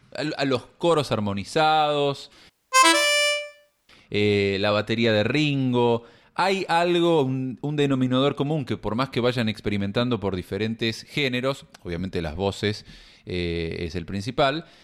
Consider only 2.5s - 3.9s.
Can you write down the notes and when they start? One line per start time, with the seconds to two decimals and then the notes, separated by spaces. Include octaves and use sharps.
2.74 C5
2.84 E4
2.94 D5